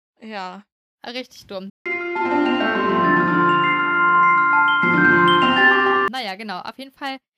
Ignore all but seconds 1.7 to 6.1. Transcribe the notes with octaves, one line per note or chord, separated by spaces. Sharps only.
F4 C7
F6
F4 A5
C4
D4 A5
C4 F7
A3 G6
G3 C6
F3 C6
D3 A6
F3 F6
D3
C6
F7
C7
F6
C6
C6
C7
F6
A5
G7
F3 C7
D3 G6
F3
C6
G7
C4 F7
G4 A6
G4 D6
G4 D6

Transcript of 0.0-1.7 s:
Ja. Richtig dumm.